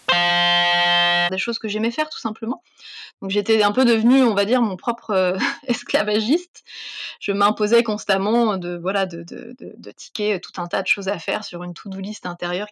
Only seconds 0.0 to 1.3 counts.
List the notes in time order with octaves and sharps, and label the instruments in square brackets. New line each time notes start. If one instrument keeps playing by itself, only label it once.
[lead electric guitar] C5 F5